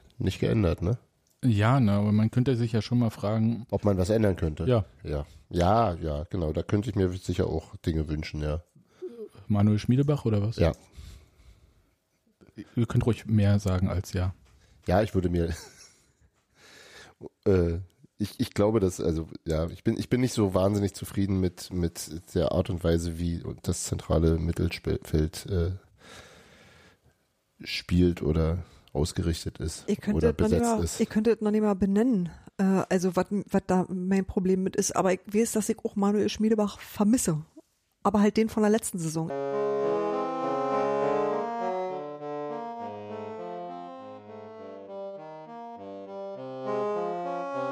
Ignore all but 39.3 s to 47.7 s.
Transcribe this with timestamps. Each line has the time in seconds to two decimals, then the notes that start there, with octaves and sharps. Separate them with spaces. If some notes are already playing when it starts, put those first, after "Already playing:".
Already playing: C#3
39.52 G#3
39.82 E3
40.12 C4
40.41 C#3
40.71 G#3
41.01 D3
41.31 A#3
41.60 F#3
41.90 D3
42.20 D3
42.49 A#3
42.79 G#2
43.09 A3
43.38 F3
43.68 C4
43.98 G#2
44.27 A3
44.57 G2
44.87 G3
45.16 D#3
45.47 A#3
45.76 G2
46.06 G3
46.36 C3
46.65 G#3
46.95 F3
47.25 C#4
47.54 C3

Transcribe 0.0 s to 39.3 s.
nicht geändert, ne? Ja, ne, aber man könnte sich ja schon mal fragen, Ob man was ändern könnte. ja, Ja, ja, ja, genau. Da könnte ich mir sicher auch Dinge wünschen, ja. Manuel Schmiedebach oder was? Ja, Ihr könnt ruhig mehr sagen als ja. ja, ich würde mir, äh, ich, ich glaube, dass, also, ja, ich bin, ich bin nicht so wahnsinnig zufrieden mit, mit der Art und Weise, wie das zentrale Mittelfeld äh, spielt oder ausgerichtet ist oder das noch nicht besetzt mal, ist. ihr könntet noch nicht mal benennen, äh, also was was da mein Problem mit ist. Aber ich weiß, dass ich auch Manuel Schmiedebach vermisse. Aber halt den von der letzten Saison.